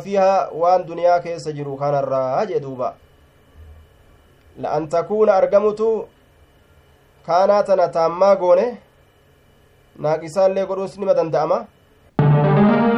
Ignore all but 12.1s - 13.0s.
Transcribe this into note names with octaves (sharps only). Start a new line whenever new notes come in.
D3
D3
G3
G#3
A#3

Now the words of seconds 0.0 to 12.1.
fiihaa waan duniyaa keessa jiru kanarraa jee duuba la'an takuuna argamutu kaanaa tana taammaa goone naaqisaallee godhuus nima danda'ama